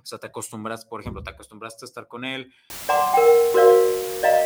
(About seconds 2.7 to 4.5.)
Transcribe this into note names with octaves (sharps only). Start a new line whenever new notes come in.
D5 F#5 G#5 A#5 C6 D6
A#4 G5
F#4 A#4 C5 D5 F5
D5 D#5 F5 A#5